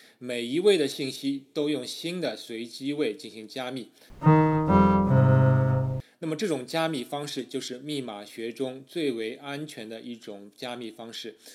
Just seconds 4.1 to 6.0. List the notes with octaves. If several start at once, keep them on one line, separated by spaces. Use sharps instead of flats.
D#3
F2 G3
G#2 C3